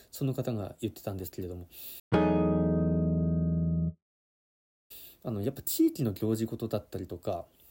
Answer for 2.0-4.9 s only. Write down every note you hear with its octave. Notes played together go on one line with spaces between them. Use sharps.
E2 F#3 A3 D#4 G#4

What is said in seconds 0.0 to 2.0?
その方が言ってたんですけれども。